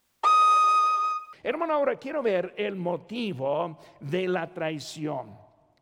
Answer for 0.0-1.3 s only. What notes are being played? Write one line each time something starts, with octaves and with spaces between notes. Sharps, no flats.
D#6